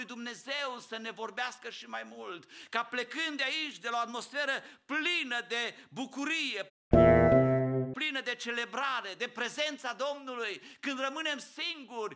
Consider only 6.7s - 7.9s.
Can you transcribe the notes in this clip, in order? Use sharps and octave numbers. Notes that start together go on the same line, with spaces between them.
E2 A#2 E5
C3